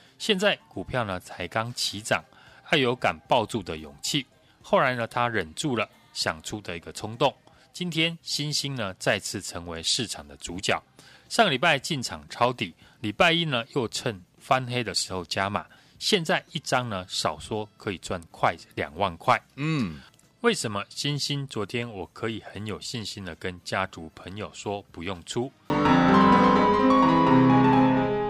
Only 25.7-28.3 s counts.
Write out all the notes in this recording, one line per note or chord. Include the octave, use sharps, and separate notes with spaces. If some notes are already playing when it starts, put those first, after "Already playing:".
Already playing: D3 G3 B3 A#5 C#6
F2 A#5
G3
C6
B5
B3
C6
G#3 B5
C6
C4
C#6
E3 A#5
B5
C3 A#5
G#3 G#5
A5
C4 G#5
G#3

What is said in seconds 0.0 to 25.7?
现在股票呢才刚起涨，他有敢抱住的勇气。后来呢，他忍住了想出的一个冲动，今天星星呢再次成为市场的主角。上个礼拜进场抄底，礼拜一呢又趁翻黑的时候加码，现在一张呢少说可以赚快两万块。嗯，为什么星星昨天我可以很有信心的跟家族朋友说不用出？